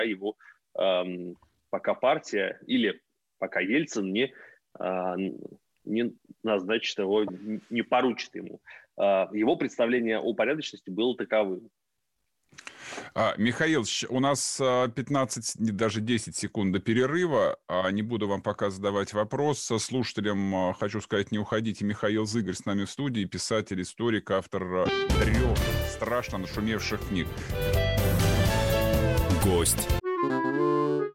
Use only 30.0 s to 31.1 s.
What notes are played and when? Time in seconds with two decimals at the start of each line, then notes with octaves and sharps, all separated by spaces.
30.04 F#4
30.17 F4
30.23 C#3
30.29 C3 E4
30.44 C3
30.51 C#3 E4
30.57 D3 F4
30.86 F#4
30.98 G#4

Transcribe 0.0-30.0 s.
его, э, пока партия или пока Ельцин не, э, не назначит его, не поручит ему. Э, его представление о порядочности было таковым. А, Михаил, у нас 15, а, даже 10 секунд до перерыва. А, не буду вам пока задавать вопрос. Слушателям а, хочу сказать, не уходите. Михаил Зыгорь с нами в студии, писатель, историк, автор трех страшно нашумевших книг. Гость